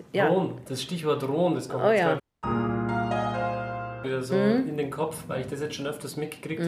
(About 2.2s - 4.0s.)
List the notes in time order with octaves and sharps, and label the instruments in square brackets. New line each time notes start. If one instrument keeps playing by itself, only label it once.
[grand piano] C2 A#2 A#3 F4 G#4 [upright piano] A#5 D#6
[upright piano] F5 A#5
D#5 G#5
C5 F5